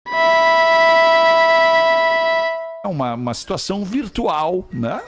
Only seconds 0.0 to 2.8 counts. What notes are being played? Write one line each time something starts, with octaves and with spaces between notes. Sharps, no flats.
E5 B5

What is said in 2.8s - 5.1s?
Uma, uma situação virtual, né?